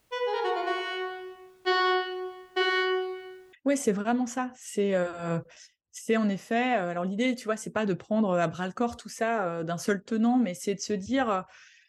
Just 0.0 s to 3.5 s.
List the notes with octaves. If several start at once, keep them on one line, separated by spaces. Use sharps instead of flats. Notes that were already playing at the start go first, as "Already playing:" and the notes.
B4
G#4
A#4
F#4
F4
F#4
F#4
F#4